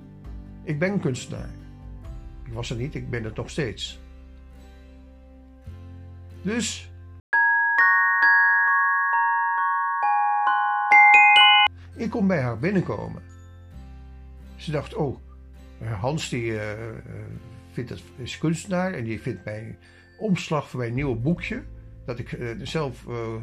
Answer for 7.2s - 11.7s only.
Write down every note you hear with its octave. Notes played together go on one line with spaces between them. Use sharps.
A#5 G#6
C#6 F#6 A#6
A#5 G#6
C#6 F#6
A#5
C#6 F#6
G#5
C6 F#6
G#5 C7
D#7
C6 F#6 F#7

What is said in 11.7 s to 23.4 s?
ik kon bij haar binnenkomen. Ze dacht, oh, Hans die uh, vindt het, is kunstenaar en die vindt mijn omslag voor mijn nieuwe boekje, dat ik uh, zelf